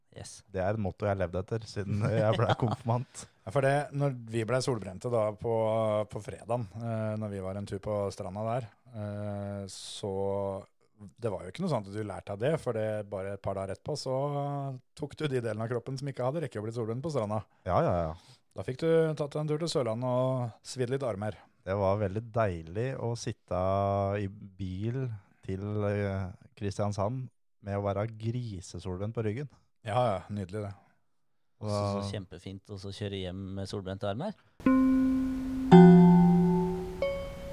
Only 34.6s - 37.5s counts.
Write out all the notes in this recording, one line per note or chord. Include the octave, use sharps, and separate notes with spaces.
C4
F3 F#4 G5 A5
C#5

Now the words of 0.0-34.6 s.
Yes. Det er et motto jeg har levd etter siden jeg ble konfirmant. Ja, for det, når vi ble solbrente da på, på fredagen, eh, når vi var en tur på stranda der, eh, så det var jo ikke noe sånt at du lærte av det, for det bare et par dager etterpå så tok du de delene av kroppen som ikke hadde rekke å bli solbrent på stranda. Ja, ja, ja. Da fikk du tatt en tur til Sørlandet og svidd litt armer. Det var veldig deilig å sitte i bil til eh, Kristiansand med å være grisesolbrent på ryggen. Ja, ja, nydelig det. Og så så kjempefint å kjøre hjem med solbrente armer.